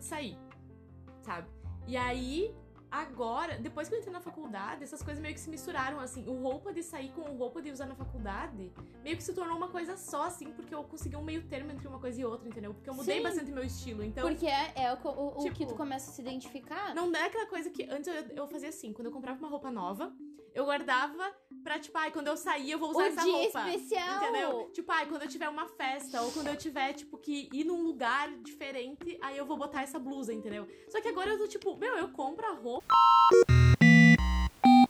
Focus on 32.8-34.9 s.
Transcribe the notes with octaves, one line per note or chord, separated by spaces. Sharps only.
A#5 C6 E6
F#4 A#4
E2 B2
E3 A#3 B6
B1
B3 G5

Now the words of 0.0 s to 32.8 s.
sair. Sabe? E aí, agora, depois que eu entrei na faculdade, essas coisas meio que se misturaram, assim. O roupa de sair com o roupa de usar na faculdade meio que se tornou uma coisa só, assim, porque eu consegui um meio termo entre uma coisa e outra, entendeu? Porque eu mudei Sim. bastante meu estilo. Então, Porque é, é o, o- o Tipo, que tu começa a se identificar. Não é aquela coisa que antes eu, eu fazia assim, quando eu comprava uma roupa nova, eu guardava pra, tipo, ai, quando eu sair eu vou usar o essa dia roupa. especial. Entendeu? Tipo, ai, quando eu tiver uma festa, ou quando eu tiver, tipo, que ir num lugar diferente, aí eu vou botar essa blusa, entendeu? Só que agora eu tô, tipo, meu, eu compro a roupa.